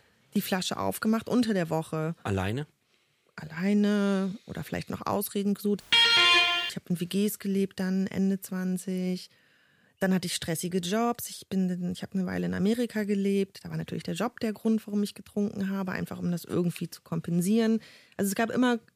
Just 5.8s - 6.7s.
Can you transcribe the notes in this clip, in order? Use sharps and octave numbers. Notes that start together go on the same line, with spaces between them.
A#4
A#4
F4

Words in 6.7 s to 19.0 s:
Ich habe in WGs gelebt dann Ende 20. Dann hatte ich stressige Jobs. Ich bin, ich habe eine Weile in Amerika gelebt. Da war natürlich der Job der Grund, warum ich getrunken habe, einfach um das irgendwie zu kompensieren. Also es gab immer